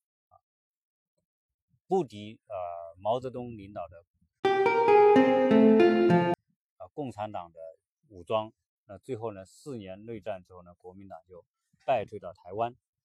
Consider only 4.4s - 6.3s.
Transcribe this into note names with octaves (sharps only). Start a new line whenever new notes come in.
G4
A#4
G#4
C4
A3
F4
F3